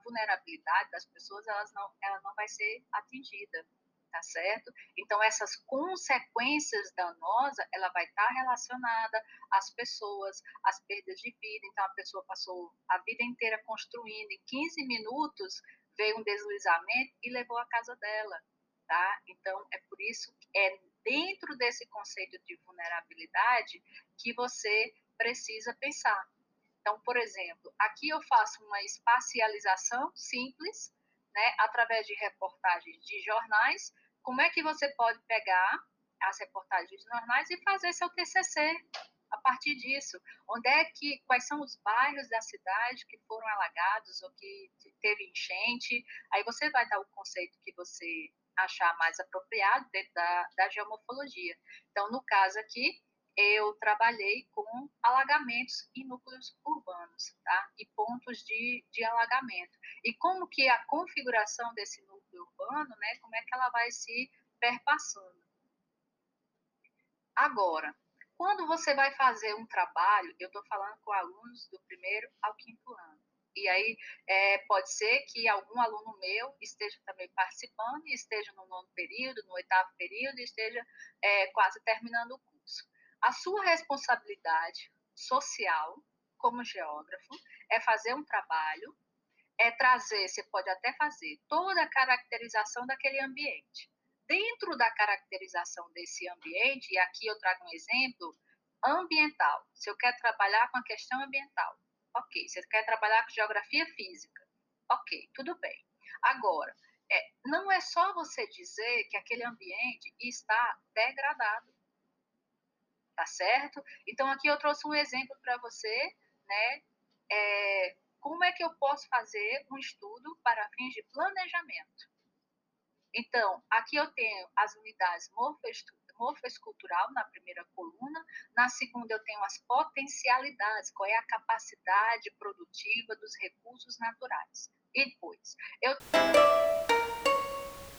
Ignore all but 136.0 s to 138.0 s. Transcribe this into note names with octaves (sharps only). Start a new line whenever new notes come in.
C3 G#3 E4
D5 E5
A#4
C#5